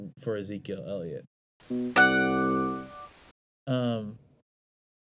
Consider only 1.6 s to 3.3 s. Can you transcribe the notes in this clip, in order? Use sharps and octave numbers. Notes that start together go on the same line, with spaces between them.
B2
C2 D5 F#5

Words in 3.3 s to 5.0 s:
Um,